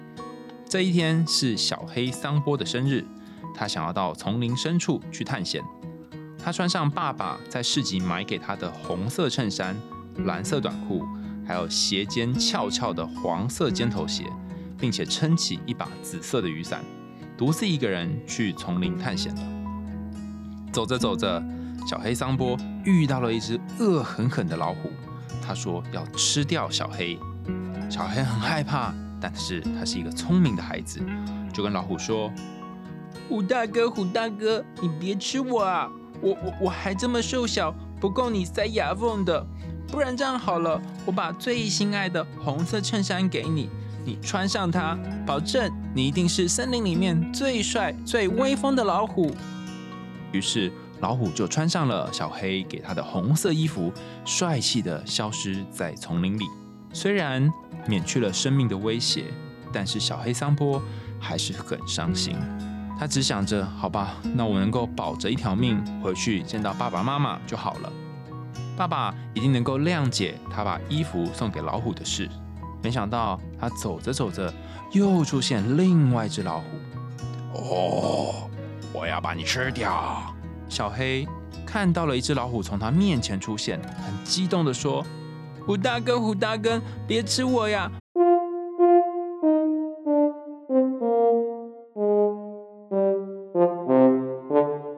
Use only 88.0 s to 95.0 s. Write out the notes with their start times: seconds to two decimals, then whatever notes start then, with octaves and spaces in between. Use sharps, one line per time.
88.16 F4
88.79 F4
89.43 D#4
90.06 D4
90.70 C4
91.01 A#3
91.97 G#3
92.92 G3
93.55 F3
93.88 C3
94.50 D3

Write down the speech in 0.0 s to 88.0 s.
这一天是小黑桑波的生日，他想要到丛林深处去探险。他穿上爸爸在市集买给他的红色衬衫、蓝色短裤，还有斜尖翘翘的黄色尖头鞋，并且撑起一把紫色的雨伞，独自一个人去丛林探险了。走着走着。小黑桑波遇到了一只恶狠狠的老虎，他说要吃掉小黑。小黑很害怕，但是他是一个聪明的孩子，就跟老虎说：“虎大哥，虎大哥，你别吃我啊！我我我还这么瘦小，不够你塞牙缝的。不然这样好了，我把最心爱的红色衬衫给你，你穿上它，保证你一定是森林里面最帅、最威风的老虎。”于是。老虎就穿上了小黑给他的红色衣服，帅气的消失在丛林里。虽然免去了生命的威胁，但是小黑桑波还是很伤心。他只想着，好吧，那我能够保着一条命回去见到爸爸妈妈就好了。爸爸一定能够谅解他把衣服送给老虎的事。没想到他走着走着，又出现另外一只老虎。哦，我要把你吃掉！小黑看到了一只老虎从他面前出现，很激动地说：“虎大哥，虎大哥，别吃我呀！